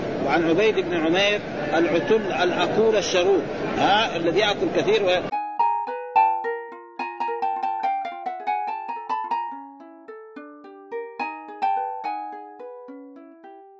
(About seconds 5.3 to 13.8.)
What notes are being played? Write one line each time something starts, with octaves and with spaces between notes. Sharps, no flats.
D#4 F#5 G#5
G#4 G#5 A#5
B4 G#5 A#5
F4 G5 A5
A#4
F4
F4 G#5 A#5
G#5 A#5
A#4
G5 A5
F4
G5 A5
D4 F5 G5
F5 G5
F4
E5 F#5
G#4
F#5 G#5
F4 G5 A5
G#5 A#5
A4
A5 B5
F4
G#5 A#5
C#4
E4
A4
D4
G4
A#4
D#4 G#5 A#5
G#4
G5 A5
B4
D#4 F#5 G#5
G#4
B4
C#4
E4
G4